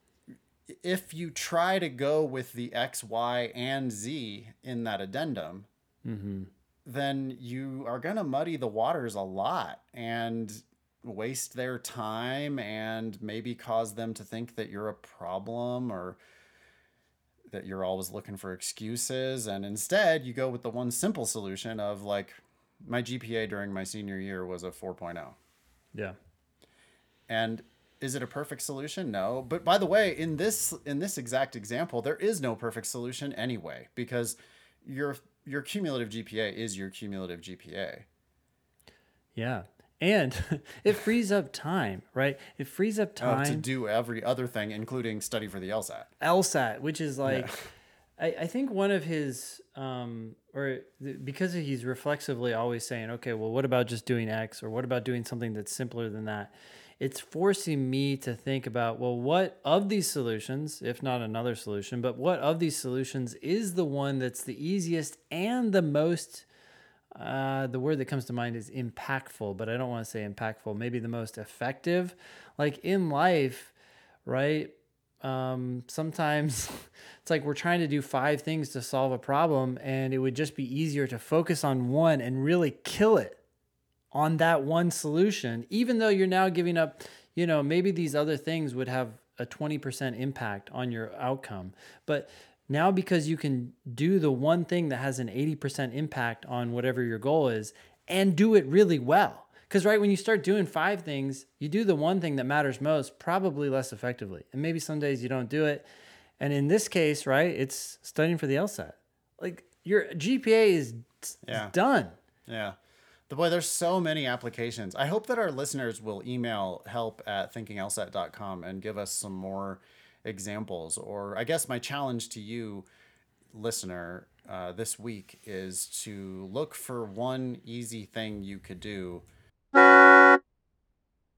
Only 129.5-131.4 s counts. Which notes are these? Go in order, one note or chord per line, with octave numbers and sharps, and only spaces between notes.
C#4 F#4 B4